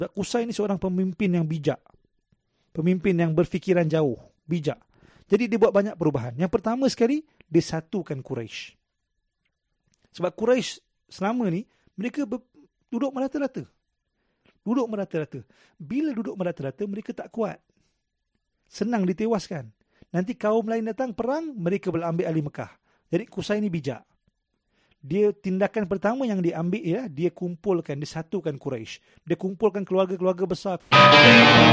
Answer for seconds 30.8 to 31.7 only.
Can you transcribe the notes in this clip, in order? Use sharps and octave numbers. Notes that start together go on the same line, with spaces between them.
C2 B2 D5 B5 D#6
D3 A#3
A#2 A#3 B4
D3
B1 D#3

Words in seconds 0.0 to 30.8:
Sebab Kusai ini seorang pemimpin yang bijak. Pemimpin yang berfikiran jauh. Bijak. Jadi dia buat banyak perubahan. Yang pertama sekali, dia satukan Quraisy. Sebab Quraisy selama ni mereka ber, duduk merata-rata. Duduk merata-rata. Bila duduk merata-rata, mereka tak kuat. Senang ditewaskan. Nanti kaum lain datang perang, mereka ambil ahli Mekah. Jadi Kusai ni bijak. Dia tindakan pertama yang dia ambil ya, dia kumpulkan, dia satukan Quraisy. Dia kumpulkan keluarga-keluarga besar